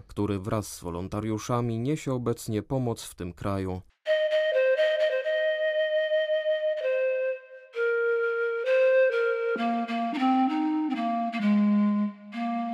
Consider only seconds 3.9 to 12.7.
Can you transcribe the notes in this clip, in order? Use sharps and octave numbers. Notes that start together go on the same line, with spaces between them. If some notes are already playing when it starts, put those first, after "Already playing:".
D#5
D#5
C5
D#5
D#5
C5
D#5
D#5
C5
A#4
C5
A#4
A#3
A#3
D#4
C4
D#4
C4
A#3
A#3
G#3
A#3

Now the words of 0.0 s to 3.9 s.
który wraz z wolontariuszami niesie obecnie pomoc w tym kraju.